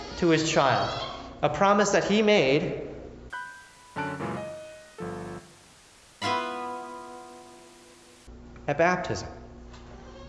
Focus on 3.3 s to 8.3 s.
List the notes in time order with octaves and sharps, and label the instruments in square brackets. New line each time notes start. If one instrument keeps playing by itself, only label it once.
[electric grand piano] B5 F#6 G6
F#2 D3 C#4 A5 F#6 D7
F#2 A#2 C#3 E3 G#3
D#5
G1 F3 A4
[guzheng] B3 E4 F4 F5 B5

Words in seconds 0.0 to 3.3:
to his child, a promise that he made